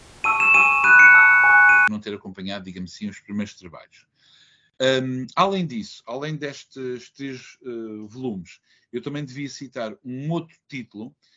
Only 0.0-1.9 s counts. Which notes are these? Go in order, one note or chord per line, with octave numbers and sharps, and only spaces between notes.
A5 C#6 E6 D#7
E7
G#5 C#6 E6 D#7
B5 D#6 F#6 D#7
C#7
A5 C#6 E6
G#5 C#6 F#6
D#7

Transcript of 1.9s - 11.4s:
não ter acompanhado, digamos assim, os primeiros trabalhos. Um, além disso, além destes três uh, volumes, eu também devia citar um outro título,